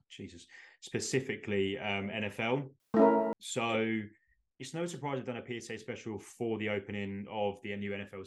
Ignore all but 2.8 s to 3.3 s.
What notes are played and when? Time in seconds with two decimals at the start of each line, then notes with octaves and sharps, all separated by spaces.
2.94 A3
2.97 E4
2.99 C#4
3.02 A#4